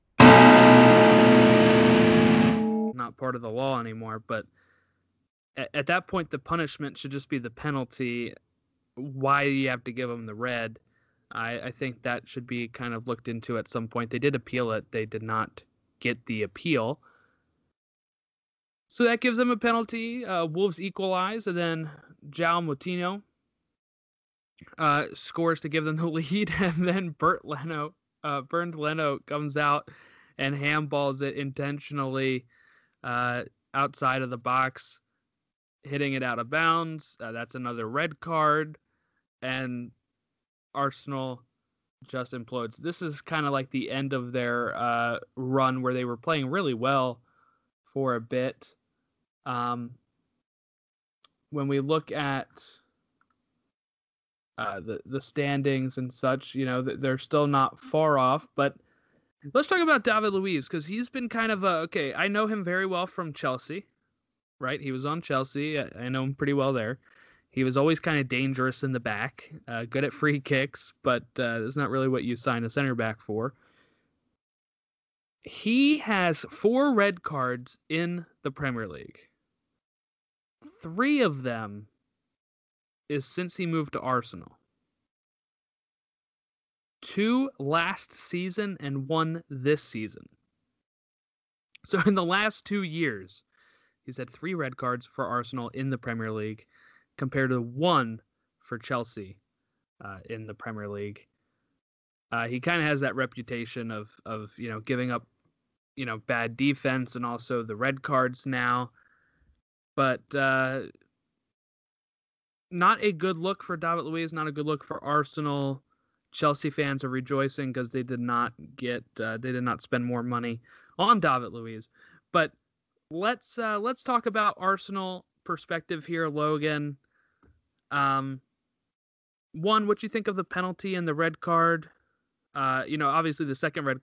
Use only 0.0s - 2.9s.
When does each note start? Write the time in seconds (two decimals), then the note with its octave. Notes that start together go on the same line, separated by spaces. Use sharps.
0.20 B1 E2 A#2 A3 D#4 G#4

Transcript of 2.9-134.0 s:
not part of the law anymore, but at, at that point the punishment should just be the penalty. Why do you have to give them the red? I, I think that should be kind of looked into at some point. They did appeal it. They did not get the appeal. So that gives them a penalty. Uh, Wolves equalize, and then João Moutinho uh, scores to give them the lead, and then Bernd Leno, uh, Leno comes out and handballs it intentionally uh, outside of the box hitting it out of bounds. Uh, that's another red card, and Arsenal just implodes. This is kind of like the end of their uh, run where they were playing really well for a bit. Um, when we look at uh, the the standings and such, you know, they're still not far off. But let's talk about David Luiz because he's been kind of a okay. I know him very well from Chelsea right? He was on Chelsea. I, know him pretty well there. He was always kind of dangerous in the back, uh, good at free kicks, but uh, that's not really what you sign a center back for. He has four red cards in the Premier League. Three of them is since he moved to Arsenal. Two last season and one this season. So in the last two years, He's had three red cards for Arsenal in the Premier League, compared to one for Chelsea uh, in the Premier League. Uh, he kind of has that reputation of of you know giving up you know bad defense and also the red cards now, but uh, not a good look for David Luiz. Not a good look for Arsenal. Chelsea fans are rejoicing because they did not get uh, they did not spend more money on David Luiz, but let's uh, let's talk about Arsenal perspective here, Logan. Um, one, what you think of the penalty and the red card? Uh, you know, obviously the second red